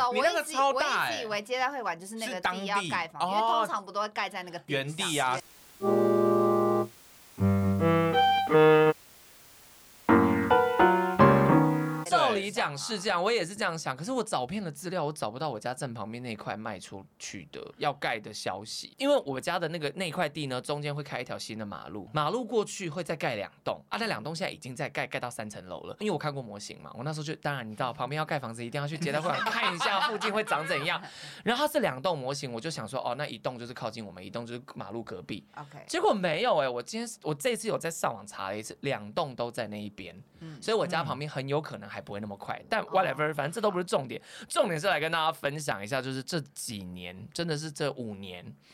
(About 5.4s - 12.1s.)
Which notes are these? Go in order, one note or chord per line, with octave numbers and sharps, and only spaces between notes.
A#2 G#3 G4
G2
E3
G5
D#3
F#2 A2 A#3
A#4 B4 F#5 A5 B5
F#3 F4 F#5 F#6
C#2 G3 A#3 C#5 C6
D#3 B3 C#4